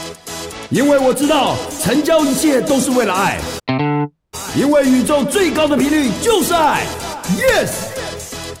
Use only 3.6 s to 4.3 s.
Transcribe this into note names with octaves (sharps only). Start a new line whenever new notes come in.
C3
D3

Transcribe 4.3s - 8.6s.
因为宇宙最高的频率就是爱。Yes。